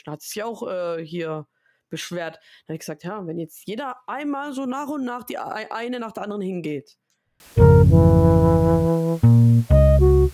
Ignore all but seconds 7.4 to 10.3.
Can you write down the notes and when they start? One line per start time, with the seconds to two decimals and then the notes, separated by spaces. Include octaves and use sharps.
7.57 G#1 F2 C#3 A#4
7.89 E3
9.23 A#2
9.71 C#2 D#5
10.00 F#4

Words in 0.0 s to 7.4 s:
Da hat sich auch äh, hier beschwert. Da habe ich gesagt, ja, wenn jetzt jeder einmal so nach und nach die ei- eine nach der anderen hingeht,